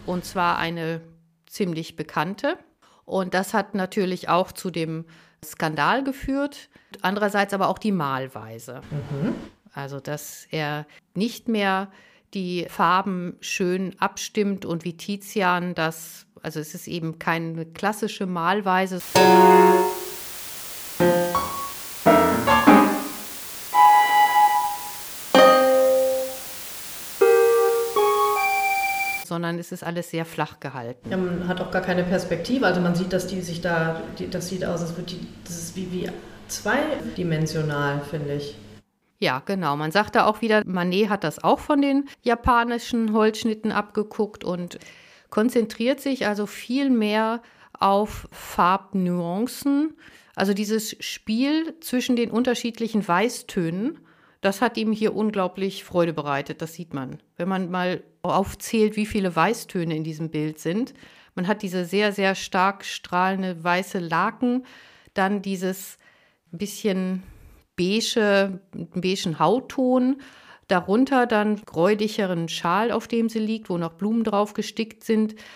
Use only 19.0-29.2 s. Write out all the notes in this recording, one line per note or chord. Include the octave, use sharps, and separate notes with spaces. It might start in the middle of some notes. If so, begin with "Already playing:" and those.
F#3 F4 F#4 G#4
F3
C#6
F2 D4 D#4 A#4 E5
A#2
C#5 A5 C6 D6
G3 G#3 C#4 D4 G5 D#6
G#5 B5
C4 D#5
G4 A#4
G#4 G#5 C#6
G5 D7